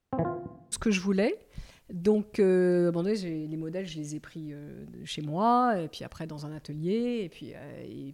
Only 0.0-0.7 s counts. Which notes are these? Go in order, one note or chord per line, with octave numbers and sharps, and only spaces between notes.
C4
E3
F4